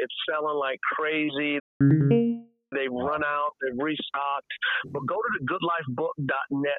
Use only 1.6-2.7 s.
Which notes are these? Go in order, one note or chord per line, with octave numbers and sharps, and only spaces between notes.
C#3
D#3
C#3
A#3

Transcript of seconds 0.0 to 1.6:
It's selling like crazy.